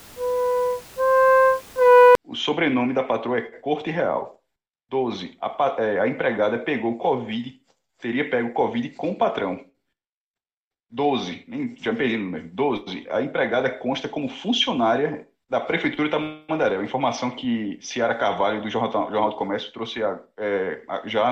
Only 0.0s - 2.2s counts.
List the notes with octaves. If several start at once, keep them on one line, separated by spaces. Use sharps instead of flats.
B4
C5
B4